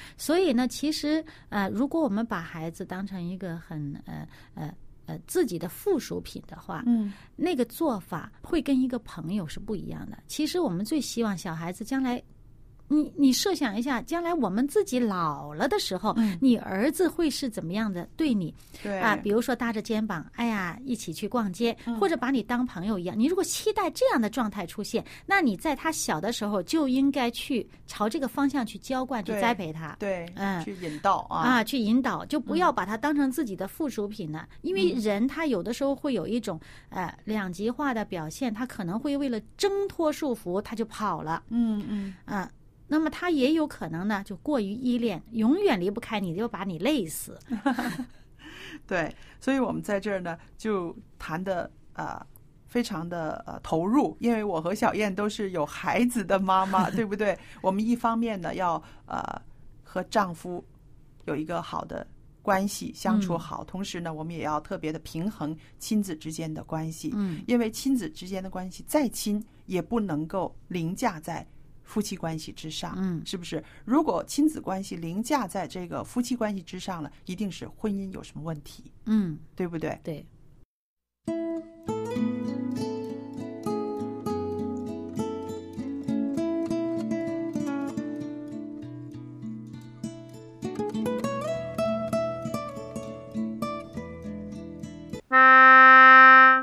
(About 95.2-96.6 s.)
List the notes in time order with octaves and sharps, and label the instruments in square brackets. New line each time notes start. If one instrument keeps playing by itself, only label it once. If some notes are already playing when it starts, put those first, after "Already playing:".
[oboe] C4